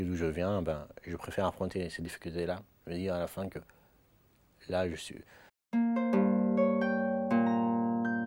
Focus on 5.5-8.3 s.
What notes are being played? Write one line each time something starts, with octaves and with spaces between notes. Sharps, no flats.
A#3
C5
G2
C#5
G5
A#2
A#5
G6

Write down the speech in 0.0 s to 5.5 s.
d'où je viens, ben, je préfère affronter ces difficultés-là. Je veux dire à la fin que là, je suis